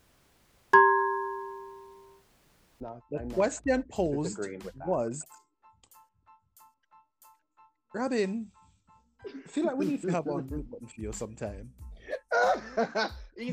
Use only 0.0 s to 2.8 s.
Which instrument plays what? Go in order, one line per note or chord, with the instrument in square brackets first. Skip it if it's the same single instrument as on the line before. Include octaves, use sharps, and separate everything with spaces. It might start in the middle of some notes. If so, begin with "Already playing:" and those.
[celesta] G4 A#5 C6 G#6